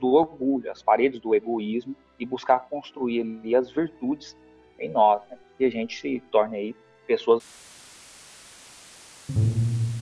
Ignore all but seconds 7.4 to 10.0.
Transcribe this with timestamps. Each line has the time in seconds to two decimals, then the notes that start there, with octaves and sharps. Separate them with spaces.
9.29 C3
9.36 A2
9.43 A#2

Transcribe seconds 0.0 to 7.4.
do orgulho, as paredes do egoísmo e buscar construir ali as virtudes em nós, né? que a gente se torne aí pessoas